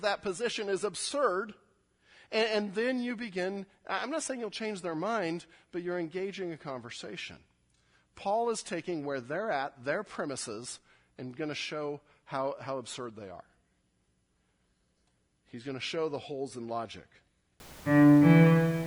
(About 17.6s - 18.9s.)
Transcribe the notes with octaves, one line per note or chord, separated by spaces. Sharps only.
D3
E3